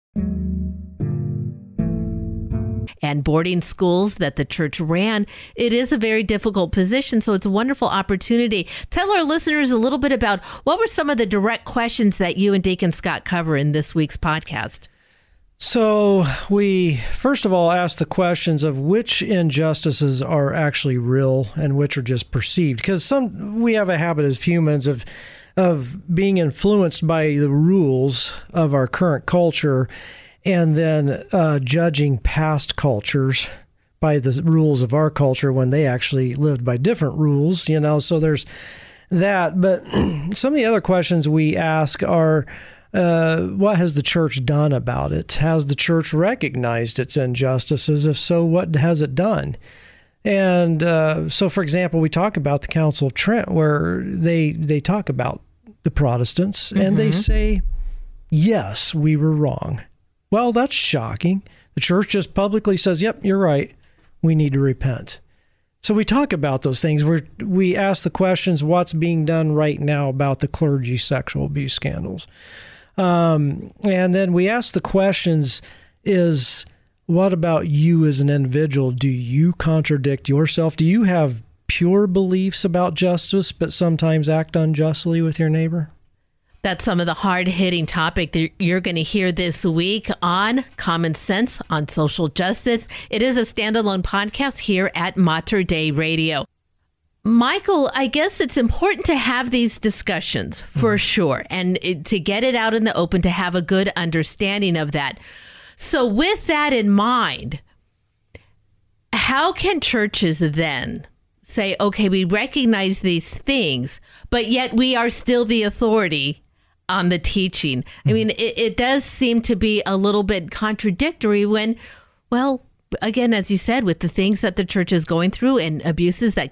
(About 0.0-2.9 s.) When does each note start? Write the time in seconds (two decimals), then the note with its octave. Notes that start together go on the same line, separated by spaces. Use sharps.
0.16 D#2 F#3 G#3
1.00 G2 A#2 D3
1.79 D#1 G2 E3 A3
2.50 B1 G2 A#2 A3